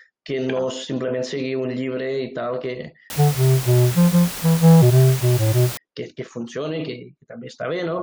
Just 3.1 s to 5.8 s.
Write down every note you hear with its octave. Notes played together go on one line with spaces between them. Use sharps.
D3
C3
B2
F3
F3
E3
E3
B2
C3
B2
A2
B2